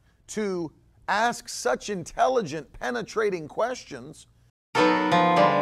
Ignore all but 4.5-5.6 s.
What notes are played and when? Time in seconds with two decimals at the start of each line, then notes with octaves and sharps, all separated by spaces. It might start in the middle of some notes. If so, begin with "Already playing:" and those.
4.75 F#3 B3 D#4 F#4 A4 A#4
5.12 F3
5.36 D3 G3 G#3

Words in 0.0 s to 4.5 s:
to ask such intelligent, penetrating questions